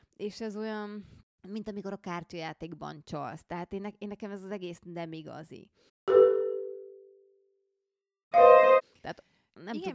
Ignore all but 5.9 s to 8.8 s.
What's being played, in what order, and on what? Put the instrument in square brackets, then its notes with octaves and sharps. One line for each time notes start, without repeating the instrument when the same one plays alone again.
[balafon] G4 A4 B4
[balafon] B4 F5 [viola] C5 D#5